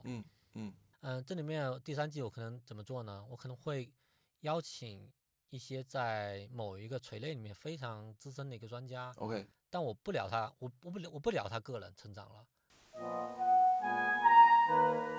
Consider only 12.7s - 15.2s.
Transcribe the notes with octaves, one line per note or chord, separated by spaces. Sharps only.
A#2 F3 B3 D#5
F#5
A#2 G#3 B3 G#5
A#5
D#2 D#3 A#3 B4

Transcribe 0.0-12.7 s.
嗯嗯嗯，这里面第三季我可能怎么做呢？我可能会邀请 一些在某一个垂类里面非常资深的一个专家，，OK，但我不聊他，我我不聊我不聊他个人成长了，